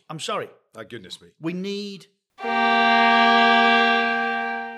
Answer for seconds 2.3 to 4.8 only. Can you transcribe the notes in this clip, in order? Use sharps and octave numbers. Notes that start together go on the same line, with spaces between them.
A#3 G4